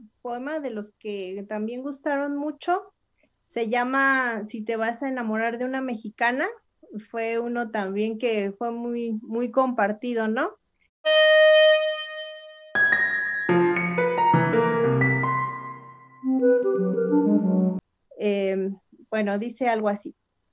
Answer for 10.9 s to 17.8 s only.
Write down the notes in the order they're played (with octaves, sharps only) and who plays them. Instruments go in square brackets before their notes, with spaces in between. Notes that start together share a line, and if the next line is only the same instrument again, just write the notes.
[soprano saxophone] D#5
[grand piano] G#6
A#6
F3
C#7
B4
A#5
E3
A#3
C2
B6
C6
[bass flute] C4
B4
G4
F#3
A#4
D4
G#3
F#3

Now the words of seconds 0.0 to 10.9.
poema de los que también gustaron mucho se llama Si te vas a enamorar de una mexicana. Fue uno también que fue muy, muy compartido, ¿no?